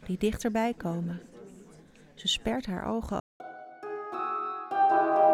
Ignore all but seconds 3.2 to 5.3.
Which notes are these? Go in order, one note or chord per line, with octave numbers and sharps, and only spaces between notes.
F#5
G#4
F#4 D#6 E6
G4 G5
G#3 E4 F#4 D#5
G3 A#3 G4